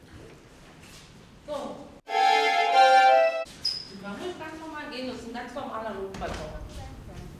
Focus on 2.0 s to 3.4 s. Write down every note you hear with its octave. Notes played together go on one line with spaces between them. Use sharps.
A4 F5 G5 G#5 G#6
C5 G5 F6 A6
E5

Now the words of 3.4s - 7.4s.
die können ganz gehen, das ist ein ganz normaler Luftballon.